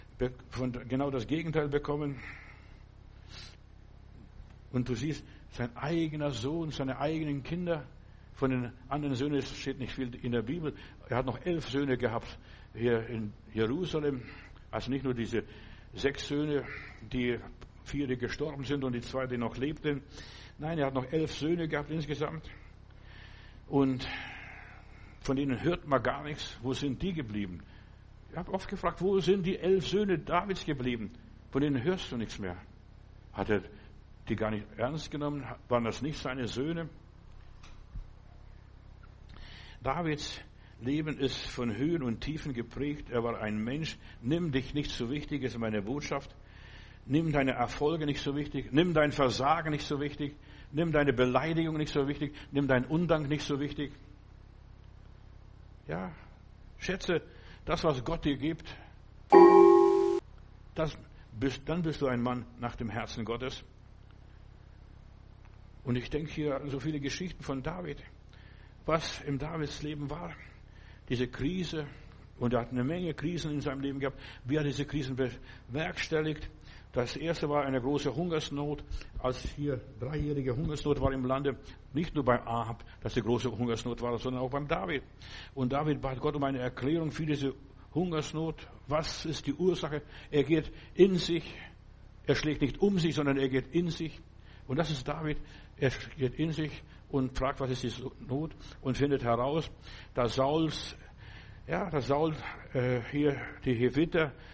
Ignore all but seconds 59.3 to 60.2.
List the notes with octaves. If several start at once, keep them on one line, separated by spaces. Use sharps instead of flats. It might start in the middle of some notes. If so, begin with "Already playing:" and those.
F4 G4 G#5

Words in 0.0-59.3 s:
von, genau das Gegenteil bekommen. Und du siehst, sein eigener Sohn, seine eigenen Kinder, von den anderen Söhnen steht nicht viel in der Bibel. Er hat noch elf Söhne gehabt hier in Jerusalem. Also nicht nur diese sechs Söhne, die vier, die gestorben sind und die zwei, die noch lebten. Nein, er hat noch elf Söhne gehabt insgesamt. Und von denen hört man gar nichts. Wo sind die geblieben? Ich habe oft gefragt, wo sind die elf Söhne Davids geblieben? Von denen hörst du nichts mehr. Hat er die gar nicht ernst genommen? Waren das nicht seine Söhne? Davids Leben ist von Höhen und Tiefen geprägt. Er war ein Mensch. Nimm dich nicht so wichtig, ist meine Botschaft. Nimm deine Erfolge nicht so wichtig. Nimm dein Versagen nicht so wichtig. Nimm deine Beleidigung nicht so wichtig. Nimm deinen Undank nicht so wichtig. Ja, schätze das, was Gott dir gibt.